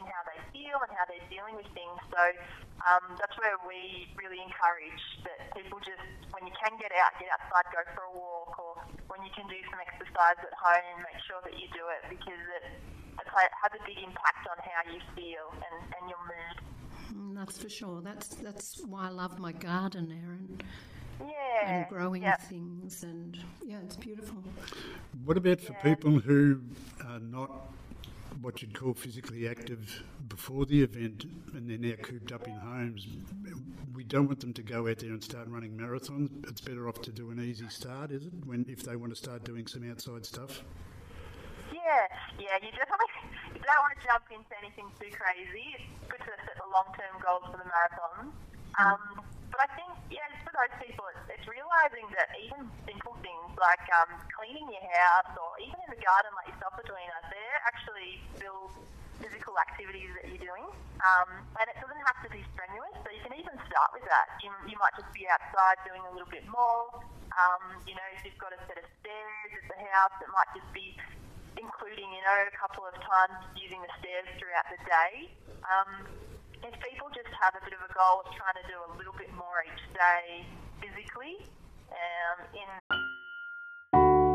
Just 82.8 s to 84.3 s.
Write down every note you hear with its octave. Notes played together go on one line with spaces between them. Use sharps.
F6 F#7
D2 F#4 B5